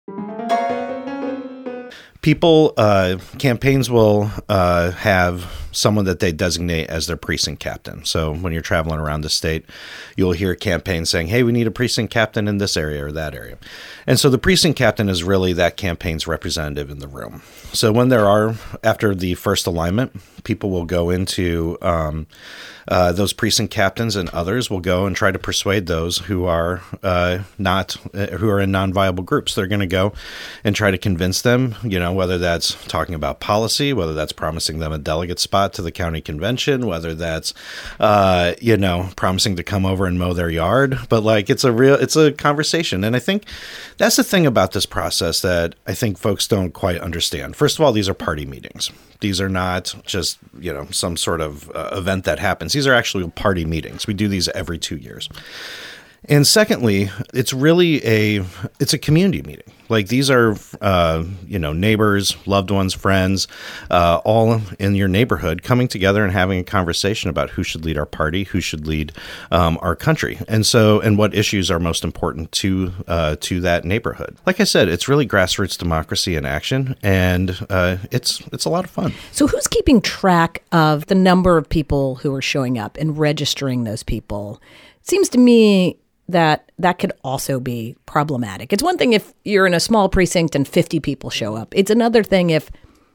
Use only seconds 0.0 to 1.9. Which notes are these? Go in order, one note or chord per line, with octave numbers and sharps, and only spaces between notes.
G3
G#3
A3
A#3
B3 C#5 F5 A#5 C#6
B3
C4
C#4
B3
C4
B3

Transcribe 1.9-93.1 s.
people, uh, campaigns will uh, have someone that they designate as their precinct captain. So when you're traveling around the state, you'll hear campaigns saying, hey, we need a precinct captain in this area or that area. And so the precinct captain is really that campaign's representative in the room. So when there are, after the first alignment, people will go into um, uh, those precinct captains and others will go and try to persuade those who are uh, not, uh, who are in non viable groups. They're going to go and try to convince them, you know, whether that's talking about policy, whether that's promising them a delegate spot to the county convention, whether that's, uh, you know, promising to come over and mow their yard. But like, it's a real, it's a conversation. And I think that's the thing about this process that I think folks don't quite understand. First of all, these are party meetings. These are not just, you know, some sort of uh, event that happens. These are actually party meetings. We do these every two years. And secondly, it's really a it's a community meeting. Like these are uh, you know neighbors, loved ones, friends, uh, all in your neighborhood coming together and having a conversation about who should lead our party, who should lead um, our country, and so and what issues are most important to uh, to that neighborhood. Like I said, it's really grassroots democracy in action, and uh, it's it's a lot of fun. So who's keeping track of the number of people who are showing up and registering those people? It seems to me that that could also be problematic. It's one thing if you're in a small precinct and 50 people show up. It's another thing if